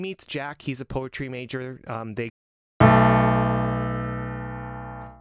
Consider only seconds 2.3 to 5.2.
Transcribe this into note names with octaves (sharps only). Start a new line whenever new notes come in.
B1 A3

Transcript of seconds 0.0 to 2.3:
meets jack. He's a poetry major. Um, they